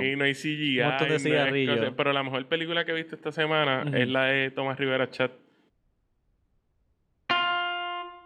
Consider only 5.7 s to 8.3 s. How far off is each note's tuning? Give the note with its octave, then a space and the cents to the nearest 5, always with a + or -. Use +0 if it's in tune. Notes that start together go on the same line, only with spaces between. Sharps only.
F4 +10